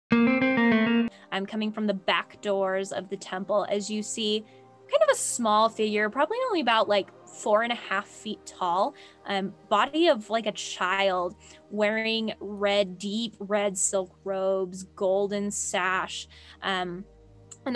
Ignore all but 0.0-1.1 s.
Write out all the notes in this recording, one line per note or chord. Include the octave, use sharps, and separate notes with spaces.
A#3
C4
C4
A#3
A3
A#3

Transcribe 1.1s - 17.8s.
um, coming from the back doors of the temple as you see kind of a small figure, probably only about like four and a half feet tall, um, body of like a child, wearing red, deep red silk robes, golden sash. Um, and